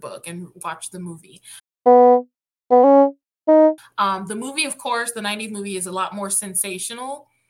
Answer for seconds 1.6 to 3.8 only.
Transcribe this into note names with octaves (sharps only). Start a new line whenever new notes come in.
B3
B3
C#4
D#4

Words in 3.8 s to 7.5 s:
Um, the movie, of course, the '90s movie is a lot more sensational